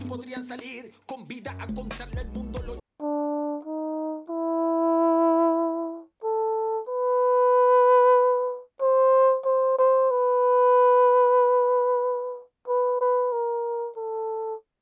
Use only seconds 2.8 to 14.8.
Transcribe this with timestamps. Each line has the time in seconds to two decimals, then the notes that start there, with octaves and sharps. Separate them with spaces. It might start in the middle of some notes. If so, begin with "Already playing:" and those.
3.01 D4
3.65 D#4
4.29 E4
6.24 A4
6.88 B4
8.81 C5
9.45 C5
9.78 C5
10.11 B4
12.68 B4
13.01 B4
13.32 A#4
13.97 A4